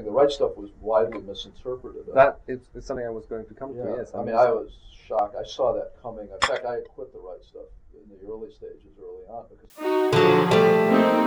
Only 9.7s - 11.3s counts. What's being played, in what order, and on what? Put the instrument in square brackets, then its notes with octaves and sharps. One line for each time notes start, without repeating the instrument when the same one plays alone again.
[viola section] D#4 F#4
[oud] D3 F#3 [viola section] F3 G#4
[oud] G3 A3
[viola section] A#3 C4 D#4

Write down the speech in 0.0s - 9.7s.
The right stuff was widely misinterpreted. that is, is something I was going to come to. Yes, I mean, I was shocked. I saw that coming. In fact, I had quit the right stuff in the early stages, early on, because